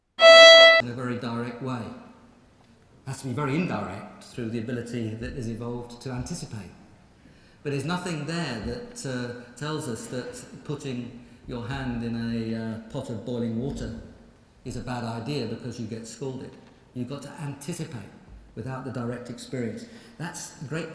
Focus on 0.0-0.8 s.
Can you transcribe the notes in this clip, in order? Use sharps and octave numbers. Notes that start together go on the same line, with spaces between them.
E5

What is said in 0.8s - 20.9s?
in a very direct way. It has to be very indirect through the ability that is evolved to anticipate. But there's nothing there that uh, tells us that putting your hand in a uh, pot of boiling water is a bad idea because you get scalded. You've got to anticipate without the direct experience. That's a great